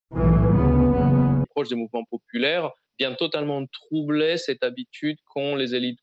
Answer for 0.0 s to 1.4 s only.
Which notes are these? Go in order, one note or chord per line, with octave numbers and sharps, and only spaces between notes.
B1 A2 E3
D2 C#3 B3
F#1 E2 C#3 B3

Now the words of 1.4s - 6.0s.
proche des mouvements populaires, vient totalement troubler cette habitude qu'ont les élites